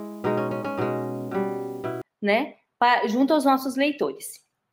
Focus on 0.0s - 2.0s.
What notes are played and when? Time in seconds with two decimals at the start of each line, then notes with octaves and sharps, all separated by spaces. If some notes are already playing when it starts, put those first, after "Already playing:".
Already playing: G#3 E4
0.24 B2 G#3 D#4
0.37 C#4
0.51 C#4
0.65 C#4
0.77 B2 G#3 D#4
1.31 B2 G3
1.84 B2 E4